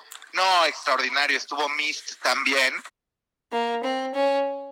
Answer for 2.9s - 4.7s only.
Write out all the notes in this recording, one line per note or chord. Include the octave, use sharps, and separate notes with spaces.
A#3
C4
C#4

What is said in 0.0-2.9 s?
eh? No, extraordinario, estuvo Mist también